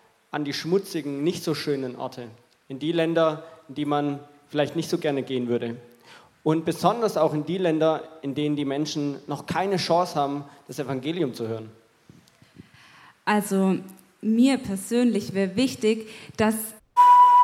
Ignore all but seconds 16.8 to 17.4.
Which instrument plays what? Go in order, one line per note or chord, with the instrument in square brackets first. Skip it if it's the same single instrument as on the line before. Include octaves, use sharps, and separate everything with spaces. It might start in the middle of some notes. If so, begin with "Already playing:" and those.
[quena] B5